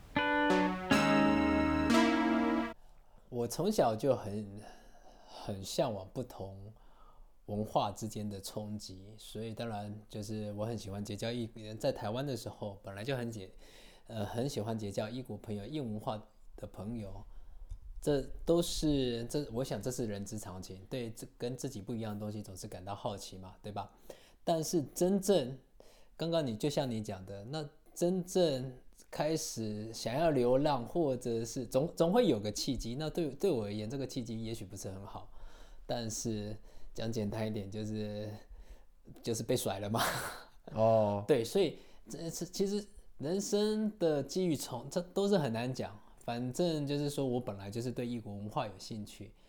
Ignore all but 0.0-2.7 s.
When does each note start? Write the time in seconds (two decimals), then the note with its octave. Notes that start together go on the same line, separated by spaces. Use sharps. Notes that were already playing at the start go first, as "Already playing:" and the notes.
0.16 D4 B4
0.50 F#3
0.91 D#2 G#3 C#4 D#4 E6
1.90 A#3 E4